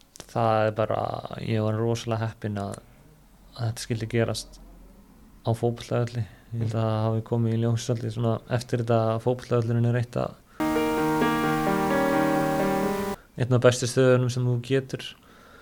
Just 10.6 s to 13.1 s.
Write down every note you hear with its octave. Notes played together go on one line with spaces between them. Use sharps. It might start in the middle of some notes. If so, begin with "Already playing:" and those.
Already playing: D#3 A#3 D#4
A#4
D#3
A#3
D#3
G3
C#4
D#3
D#3
G3
G#3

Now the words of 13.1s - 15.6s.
einn af bestu stöðunum sem þú getur